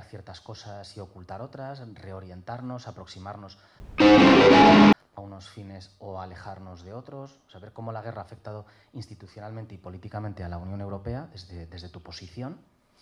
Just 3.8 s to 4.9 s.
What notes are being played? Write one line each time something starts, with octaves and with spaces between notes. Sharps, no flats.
D#4 C5
G3 C4 C#4 E4 F4 A4
G4 B4
C#4 F4 E5 F#5 G#5
G#3 D4 G#4 A#4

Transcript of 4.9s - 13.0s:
a unos fines o alejarnos de otros, saber cómo la guerra ha afectado institucionalmente y políticamente a la Unión Europea desde, desde tu posición